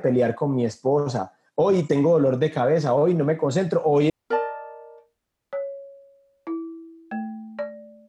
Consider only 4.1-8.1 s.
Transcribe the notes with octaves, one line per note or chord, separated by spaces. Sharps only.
A#4 D5 D#5 A5
C#5
E4
A3
D5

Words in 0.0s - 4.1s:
pelear con mi esposa, hoy tengo dolor de cabeza, hoy no me concentro, hoy